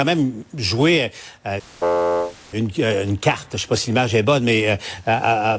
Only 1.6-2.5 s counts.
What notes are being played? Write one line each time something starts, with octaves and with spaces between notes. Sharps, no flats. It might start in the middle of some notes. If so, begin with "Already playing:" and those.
F2